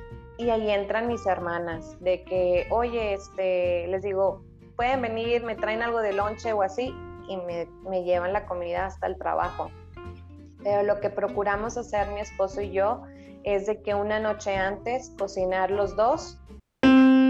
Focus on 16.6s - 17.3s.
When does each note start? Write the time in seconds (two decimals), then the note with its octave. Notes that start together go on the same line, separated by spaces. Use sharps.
16.83 C4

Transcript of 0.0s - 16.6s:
y ahí entran mis hermanas, de que, oye, este, les digo, pueden venir, me traen algo de lonche o así, y me, me llevan la comida hasta el trabajo. Pero lo que procuramos hacer mi esposo y yo es de que una noche antes cocinar los dos